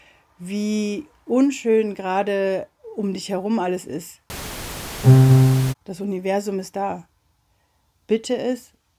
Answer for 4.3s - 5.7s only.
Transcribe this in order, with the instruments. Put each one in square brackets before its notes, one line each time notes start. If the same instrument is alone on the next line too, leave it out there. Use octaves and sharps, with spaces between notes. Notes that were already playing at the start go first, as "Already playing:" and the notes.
[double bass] C3